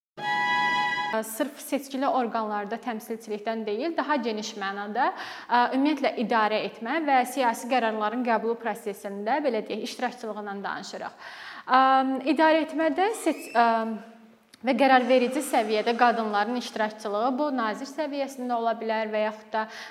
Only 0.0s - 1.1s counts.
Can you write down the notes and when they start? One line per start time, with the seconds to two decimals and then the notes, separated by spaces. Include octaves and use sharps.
0.20 G#5 B5